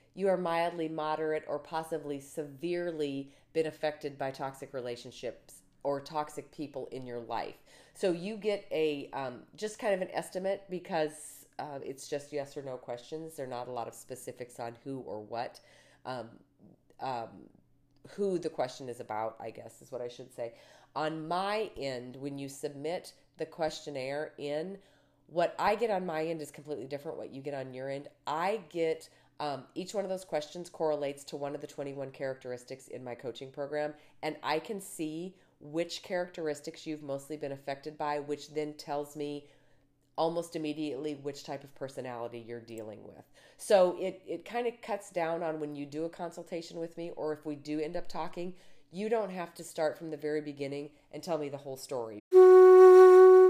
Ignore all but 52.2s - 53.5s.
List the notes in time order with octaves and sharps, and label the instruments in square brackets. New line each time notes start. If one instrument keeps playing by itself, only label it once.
[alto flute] F#4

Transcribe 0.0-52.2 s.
you are mildly, moderate, or possibly severely been affected by toxic relationships or toxic people in your life. So you get a um, just kind of an estimate because uh, it's just yes or no questions. There are not a lot of specifics on who or what. Um, um, who the question is about, I guess is what I should say. On my end, when you submit the questionnaire in, what I get on my end is completely different. What you get on your end, I get um, each one of those questions correlates to one of the 21 characteristics in my coaching program, and I can see which characteristics you've mostly been affected by, which then tells me almost immediately which type of personality you're dealing with. So it, it kind of cuts down on when you do a consultation with me, or if we do end up talking, you don't have to start from the very beginning and tell me the whole story